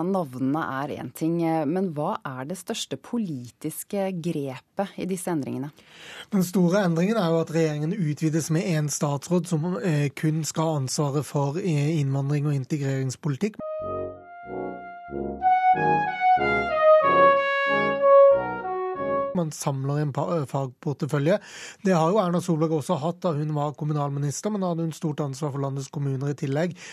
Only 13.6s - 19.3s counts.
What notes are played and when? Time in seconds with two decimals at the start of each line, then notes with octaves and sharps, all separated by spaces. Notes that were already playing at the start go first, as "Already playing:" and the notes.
Already playing: D#5
13.81 F#1 F#2 C#3
14.14 F5
14.46 B1 B2 F#3 A#3 C#4
15.09 C#2 B2 A#3
15.42 F#5
15.73 G#1 F#2 D#3 F#3 A#3 G#5
16.06 F#5
16.38 C#2 B2 G#3 F5
16.70 D#5
17.02 F#2 C#3 F3 B3 C#5
17.35 C#5
17.67 F#2 D#3 G#3 C#4
17.99 C#5
18.31 B1 B2 F#3 A#4
18.63 F#4
18.95 G#1 F#2 C#3 G#3 C#4 C#5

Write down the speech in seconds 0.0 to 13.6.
Navnene er én ting, men hva er det største politiske grepet i disse endringene? Den store endringen er jo at regjeringen utvides med én statsråd som eh, kun skal ha ansvaret for innvandring og integreringspolitikk.